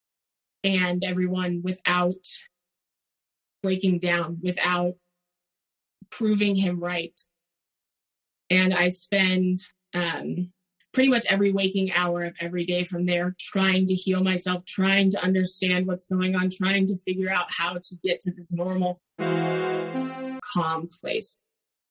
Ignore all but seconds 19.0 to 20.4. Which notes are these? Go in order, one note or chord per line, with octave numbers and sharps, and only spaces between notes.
E3 G#3 F#4 C5 F5 C7
C4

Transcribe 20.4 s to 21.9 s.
calm place.